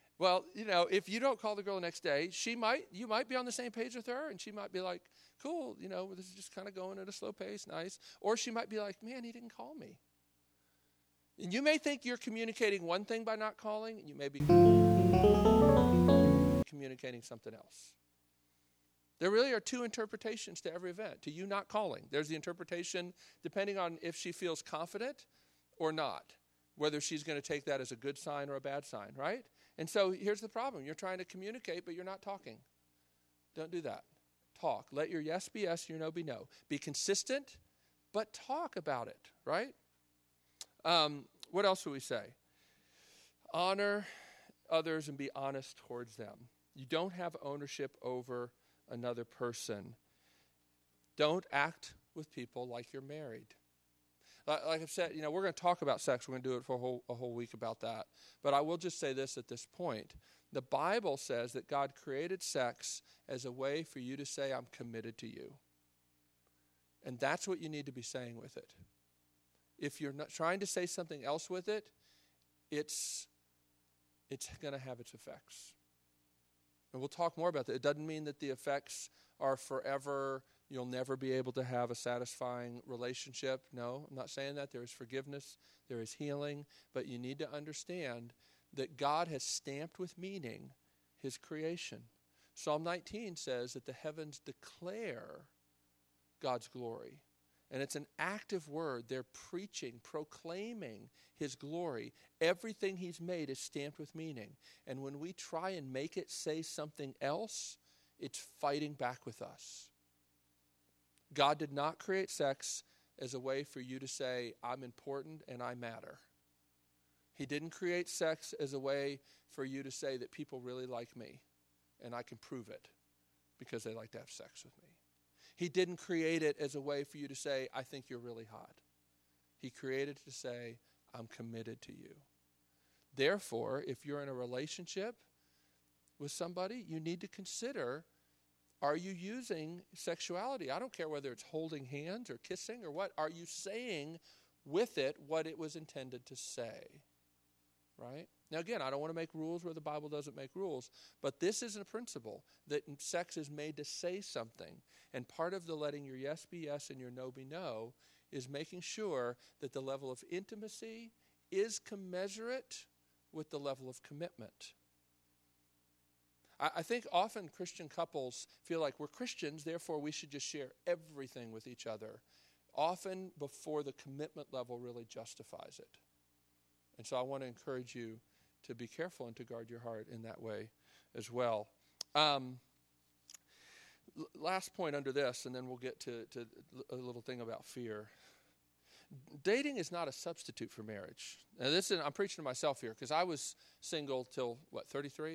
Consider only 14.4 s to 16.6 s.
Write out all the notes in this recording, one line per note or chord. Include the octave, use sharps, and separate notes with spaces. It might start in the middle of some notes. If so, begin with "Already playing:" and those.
Already playing: D3
G#2 F3 F4
A3
G#2
F#3
D2 F#3 F#4
G#3 G#4
F#3
G#3 G#4
A3 B3 A4
C#3 D5
C#5
F2 B3 B4
F3
A3 C#4 C#5
D3